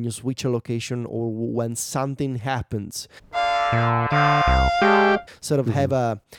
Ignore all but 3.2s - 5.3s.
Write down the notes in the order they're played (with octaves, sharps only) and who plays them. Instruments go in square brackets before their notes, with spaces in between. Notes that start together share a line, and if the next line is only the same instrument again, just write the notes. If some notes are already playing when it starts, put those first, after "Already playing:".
[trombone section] D3 [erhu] F5
[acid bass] A#2
[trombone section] A2 F3 [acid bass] D3 [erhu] F5
[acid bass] C2
[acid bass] G#3 [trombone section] C#4 D4 A4 [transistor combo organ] G4